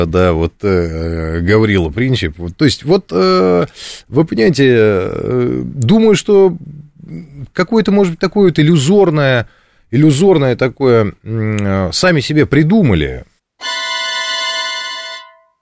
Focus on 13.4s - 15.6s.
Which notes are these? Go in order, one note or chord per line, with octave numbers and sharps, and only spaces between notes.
E5 B5 C6 F#6 A6 C7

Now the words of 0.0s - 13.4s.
да, вот э, Гаврила Принцип. То есть, вот, э, вы понимаете, э, думаю, что какое-то, может быть, такое вот иллюзорное, иллюзорное такое, э, сами себе придумали,